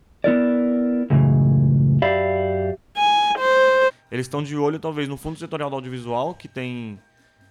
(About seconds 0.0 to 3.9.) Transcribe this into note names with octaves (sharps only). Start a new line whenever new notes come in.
B3 E4 A#4 D5
C#2 F#2 A2 C#3 E3
F#2 G4 D5 E5 F5 B5
G#5
C5